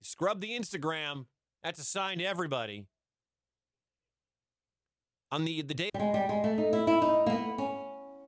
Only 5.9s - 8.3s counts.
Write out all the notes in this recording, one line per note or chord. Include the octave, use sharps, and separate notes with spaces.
G3
G#3
G3
G#3
A3
D#4
E4
E4
D#4
A#3
B3
C#4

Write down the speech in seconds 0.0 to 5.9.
scrubbed the Instagram. That's a sign to everybody. On the, the day